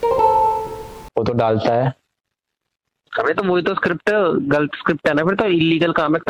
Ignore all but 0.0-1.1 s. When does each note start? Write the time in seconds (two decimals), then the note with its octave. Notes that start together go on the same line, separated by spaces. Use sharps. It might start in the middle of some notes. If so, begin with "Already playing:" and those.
0.03 A#4
0.11 C5
0.19 A4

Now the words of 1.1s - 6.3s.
वो तो डालता है। अरे तो वही तो स्क्रिप्ट गलत स्क्रिप्ट है ना फिर तो इलीगल काम है एक